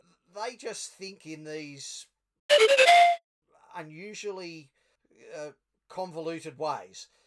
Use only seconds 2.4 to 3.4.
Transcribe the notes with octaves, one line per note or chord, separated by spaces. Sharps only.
D5
A4
C#5
C5
F5